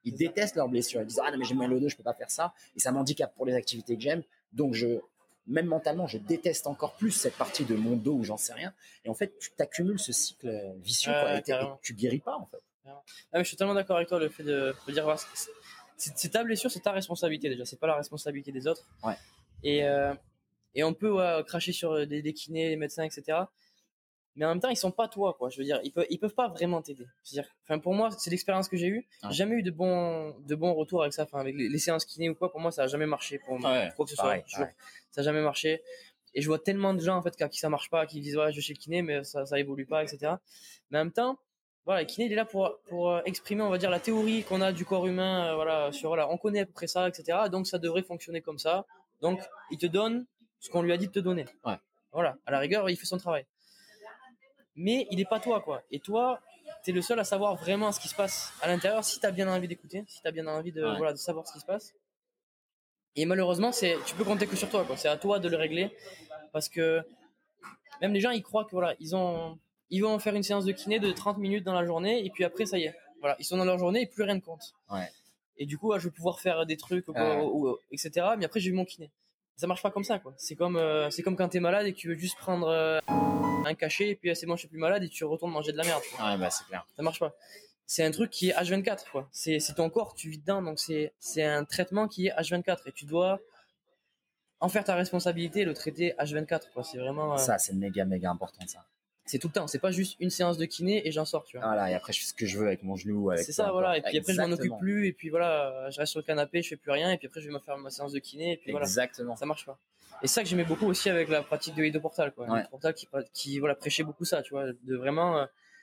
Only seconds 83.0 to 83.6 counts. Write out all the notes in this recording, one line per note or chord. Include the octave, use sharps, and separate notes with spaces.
G#1 F#2 D3 F#3 B3 G#5
B5